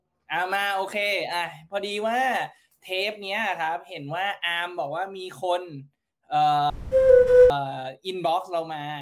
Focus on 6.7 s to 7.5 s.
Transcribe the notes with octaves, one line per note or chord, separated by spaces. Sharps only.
C5
B4
B4